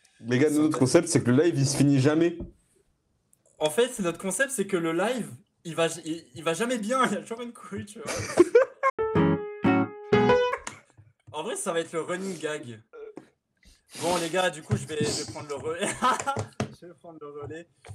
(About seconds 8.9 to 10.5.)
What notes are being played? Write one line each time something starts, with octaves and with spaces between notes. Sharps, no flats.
A4
F#2 E3 G#3 C#4 G#4
A2 F#3 C#4 F#4
B1 B2 G#3 B3 G#4
B4